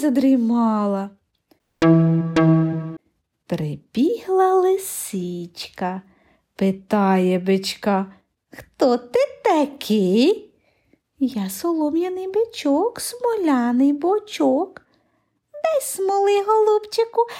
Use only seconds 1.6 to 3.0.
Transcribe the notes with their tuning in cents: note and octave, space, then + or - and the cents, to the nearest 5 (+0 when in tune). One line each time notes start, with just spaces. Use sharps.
E3 -10
E3 -40